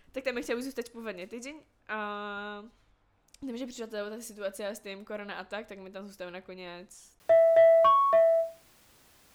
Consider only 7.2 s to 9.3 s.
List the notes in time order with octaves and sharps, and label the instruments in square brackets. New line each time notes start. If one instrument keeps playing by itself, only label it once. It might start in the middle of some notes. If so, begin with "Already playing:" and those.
[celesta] E5
E5
C#6
E5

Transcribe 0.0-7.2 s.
Tak tam my chciały zostać původně tydzień a tím, že přišla ta, situace s tím korona a tak, tak my tam zůstali nakonec